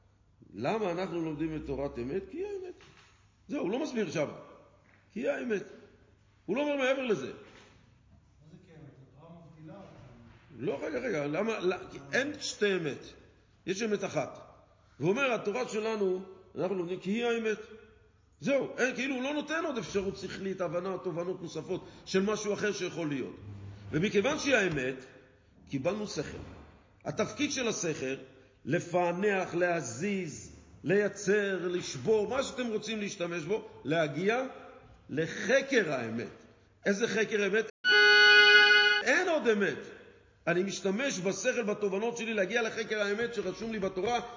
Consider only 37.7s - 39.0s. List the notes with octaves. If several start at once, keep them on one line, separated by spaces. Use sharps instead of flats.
G#4 F#6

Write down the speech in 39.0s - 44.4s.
אין עוד אמת. אני משתמש בשכל, בתובנות שלי, להגיע לחקר האמת שרשום לי בתורה,